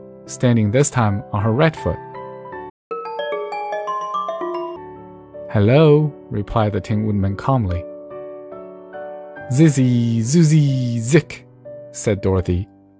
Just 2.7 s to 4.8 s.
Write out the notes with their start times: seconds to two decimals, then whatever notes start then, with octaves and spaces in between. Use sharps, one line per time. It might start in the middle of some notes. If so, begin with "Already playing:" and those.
2.91 A#4
3.05 A5
3.19 D5
3.32 G#4
3.52 G#5
3.72 D#5
3.87 C6
4.01 C6
4.14 D6
4.28 E5
4.41 F4
4.54 B5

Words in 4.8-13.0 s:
Hello, replied the Tin Woodman calmly. Zizzy, Zuzzy, Zick, said Dorothy,